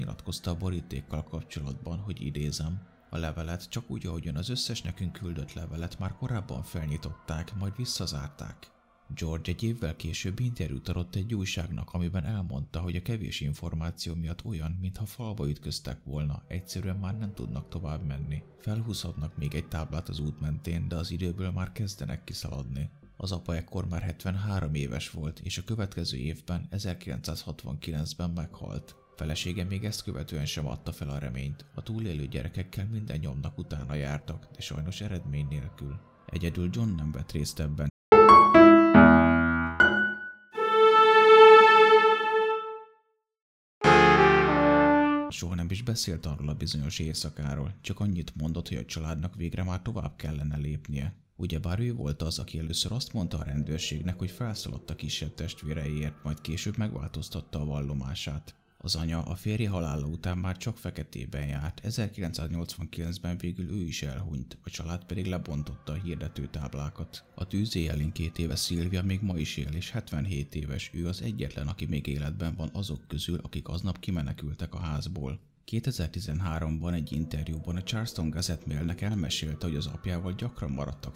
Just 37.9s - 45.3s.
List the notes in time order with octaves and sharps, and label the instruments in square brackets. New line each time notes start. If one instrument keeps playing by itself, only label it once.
[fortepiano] A4
C#6
E4
E2
F#6
[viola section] A4 A5
[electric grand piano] D2 F3 A4 [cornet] G#4
[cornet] G4
D4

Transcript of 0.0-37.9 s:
nyilatkozta a borítékkal kapcsolatban, hogy idézem, a levelet csak úgy, ahogyan az összes nekünk küldött levelet már korábban felnyitották, majd visszazárták. George egy évvel később interjút adott egy újságnak, amiben elmondta, hogy a kevés információ miatt olyan, mintha falba ütköztek volna, egyszerűen már nem tudnak tovább menni. Felhúzhatnak még egy táblát az út mentén, de az időből már kezdenek kiszaladni. Az apa ekkor már 73 éves volt, és a következő évben, 1969-ben meghalt. Felesége még ezt követően sem adta fel a reményt. A túlélő gyerekekkel minden nyomnak utána jártak, de sajnos eredmény nélkül. Egyedül John nem vett részt ebben,